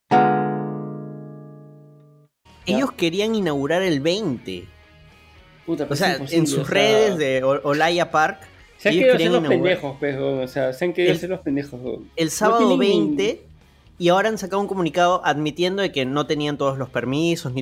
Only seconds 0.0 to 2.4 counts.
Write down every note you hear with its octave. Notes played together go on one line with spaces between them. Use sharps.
D3 G#3 B3 F4 F#5 A#5